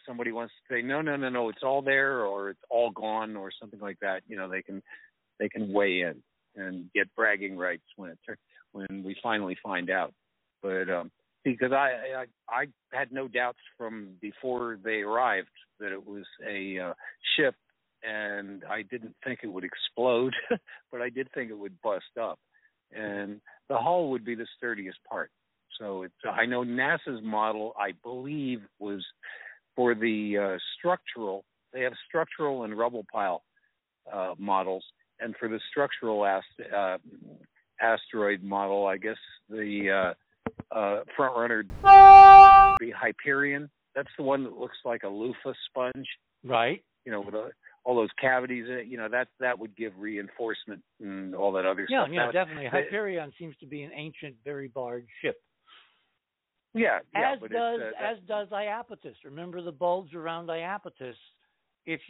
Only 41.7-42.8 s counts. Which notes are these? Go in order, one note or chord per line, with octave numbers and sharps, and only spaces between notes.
G4